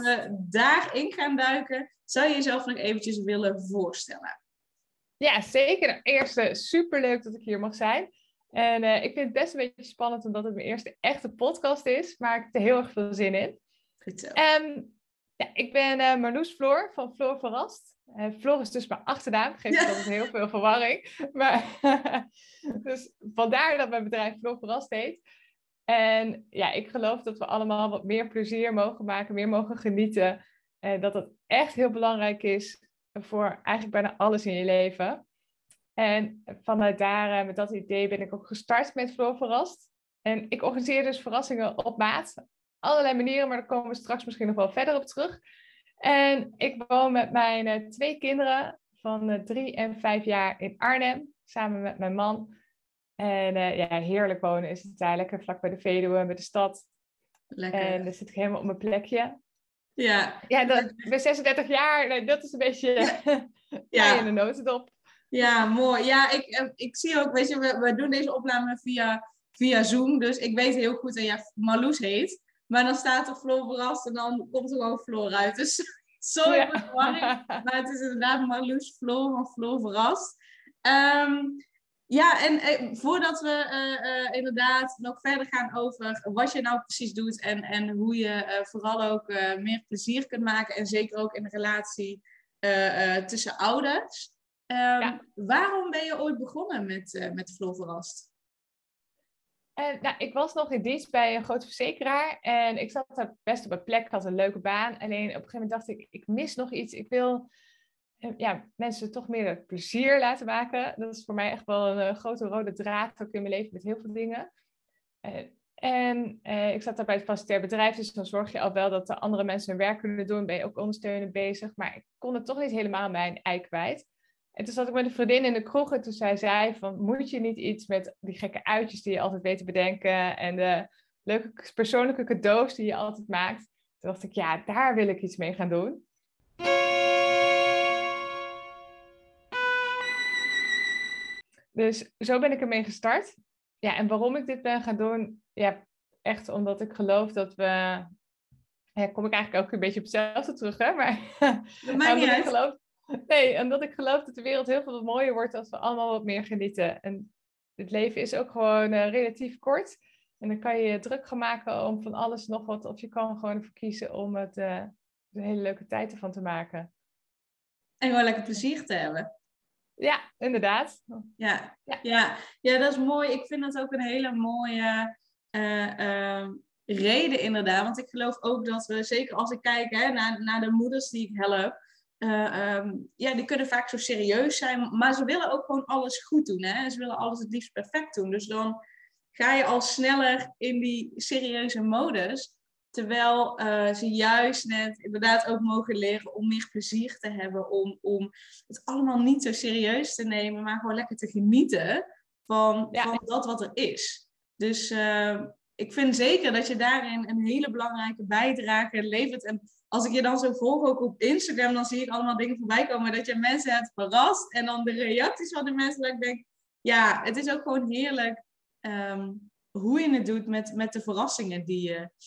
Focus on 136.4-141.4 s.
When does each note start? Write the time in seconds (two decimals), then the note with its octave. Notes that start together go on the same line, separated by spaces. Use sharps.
136.61 F4 C#5
139.53 B4
140.03 B6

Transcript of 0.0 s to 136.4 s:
we daarin gaan duiken, zou je jezelf nog eventjes willen voorstellen? Ja, zeker. Eerst superleuk dat ik hier mag zijn. En uh, ik vind het best een beetje spannend omdat het mijn eerste echte podcast is, maar ik heb er heel erg veel zin in. Goed zo. Um, ja, ik ben uh, Marloes Floor van Floor Verrast. Uh, Floor is dus mijn achternaam, geeft ja. altijd heel veel verwarring. Maar, dus vandaar dat mijn bedrijf Floor Verrast heet. En ja, ik geloof dat we allemaal wat meer plezier mogen maken, meer mogen genieten. En dat dat echt heel belangrijk is voor eigenlijk bijna alles in je leven. En vanuit daar, met dat idee, ben ik ook gestart met Floor Verrast. En ik organiseer dus verrassingen op maat. Allerlei manieren, maar daar komen we straks misschien nog wel verder op terug. En ik woon met mijn twee kinderen van drie en vijf jaar in Arnhem, samen met mijn man. En uh, ja, heerlijk wonen is het daar. Lekker vlak bij de Veluwe, bij de stad. Lekker. En dan zit ik helemaal op mijn plekje. Ja. Ja, dat, ik ben 36 jaar. Nee, dat is een beetje ja. ja. in de notendop. Ja, mooi. Ja, ik, ik zie ook, weet je, we, we doen deze opname via, via Zoom. Dus ik weet heel goed dat jij Marloes heet. Maar dan staat er Floor verrast en dan komt er gewoon Floor uit. Dus sorry ja. Maar het is inderdaad Marloes Floor van Floor verrast. Um, ja, en eh, voordat we uh, uh, inderdaad nog verder gaan over wat je nou precies doet en, en hoe je vooral ook meer plezier kunt maken en zeker ook in de relatie tussen ouders. Um, ja. Waarom ben je ooit begonnen met, met Floor Verrast? nou, ik was nog in dienst bij een grote verzekeraar en ik zat daar best op een plek, had een leuke baan. Alleen op een gegeven moment dacht ik, ik mis nog iets. Ik wil ja, mensen toch meer plezier laten maken. Dat is voor mij echt wel een, grote rode draad ook in mijn leven met heel veel dingen. Uh, en uh, ik zat daar bij het facilitair bedrijf, dus dan zorg je al wel dat de andere mensen hun werk kunnen doen. Ben je ook ondersteunend bezig. Maar ik kon het toch niet helemaal mijn ei kwijt. En toen zat ik met een vriendin in de kroeg en toen zei zij van... moet je niet iets met die gekke uitjes die je altijd weet te bedenken... en de leuke persoonlijke cadeaus die je altijd maakt. Toen dacht ik, ja, daar wil ik iets mee gaan doen.